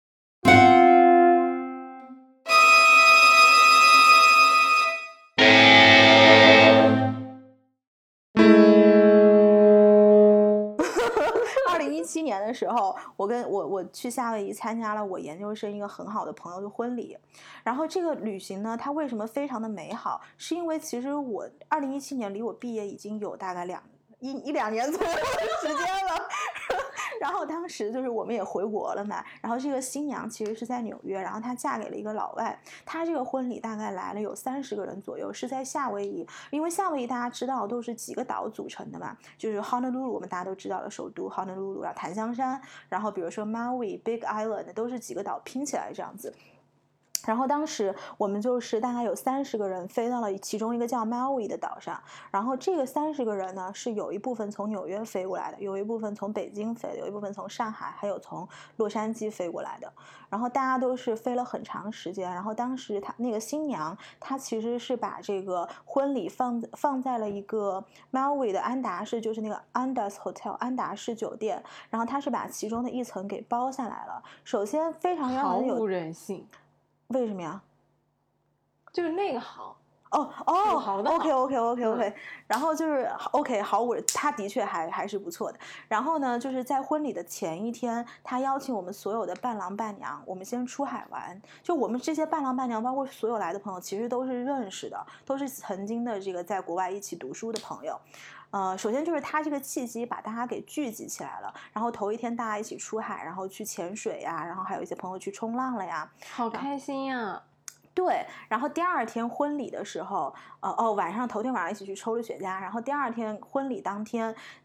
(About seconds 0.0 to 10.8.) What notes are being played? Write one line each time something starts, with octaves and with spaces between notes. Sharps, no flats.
C4 F4 F#5
E5 D#6
A2 C4 A#4 G#5
G#3 A3 E4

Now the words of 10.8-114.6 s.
二零一七年的时候，我跟我我去夏威夷参加了我研究生一个很好的朋友的婚礼。然后这个旅行呢，它为什么非常的美好？是因为其实我二零一七年离我毕业已经有大概两一一两年左右的时间了。然后当时就是我们也回国了嘛，然后这个新娘其实是在纽约，然后她嫁给了一个老外，她这个婚礼大概来了有三十个人左右，是在夏威夷，因为夏威夷大家知道都是几个岛组成的嘛，就是 Honolulu 我们大家都知道的首都 Honolulu，然后檀香山，然后比如说 Maui、Big Island 都是几个岛拼起来这样子。然后当时我们就是大概有三十个人飞到了其中一个叫 Maui 的岛上，然后这个三十个人呢是有一部分从纽约飞过来的，有一部分从北京飞的，有一部分从上海，还有从洛杉矶飞过来的。然后大家都是飞了很长时间。然后当时他那个新娘，她其实是把这个婚礼放放在了一个 Maui 的安达士，就是那个 Andaz Hotel 安达士酒店。然后她是把其中的一层给包下来了。首先非常让人有人性，为什么呀？就是那个好，哦哦，好的 OK OK OK OK，、然后就是 OK 好，我他的确还还是不错的。然后呢，就是在婚礼的前一天，他邀请我们所有的伴郎伴娘，我们先出海玩。就我们这些伴郎伴娘，包括所有来的朋友，其实都是认识的，都是曾经的这个在国外一起读书的朋友。呃，首先就是他这个契机把大家给聚集起来了，然后头一天大家一起出海，然后去潜水呀，然后还有一些朋友去冲浪了呀，好开心呀！对，然后第二天婚礼的时候，呃哦，晚上头天晚上一起去抽了雪茄，然后第二天婚礼当天。